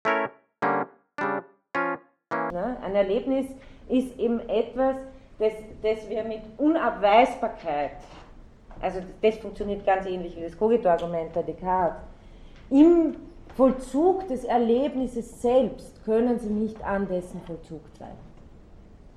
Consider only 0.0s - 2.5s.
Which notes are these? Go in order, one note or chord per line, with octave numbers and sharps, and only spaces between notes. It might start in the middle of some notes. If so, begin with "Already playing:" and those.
A3 C#4 E4 A#4 C#5
D3 G3 A#3 C#4
C#3 G3 D4
F3 C#4 F4
E3 A#3 C#4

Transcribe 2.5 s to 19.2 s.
Ne? Ein Erlebnis ist eben etwas, das, das wir mit Unabweisbarkeit, also das funktioniert ganz ähnlich wie das Cogito-Argument der Descartes, im Vollzug des Erlebnisses selbst können sie nicht an dessen Vollzug zweifeln.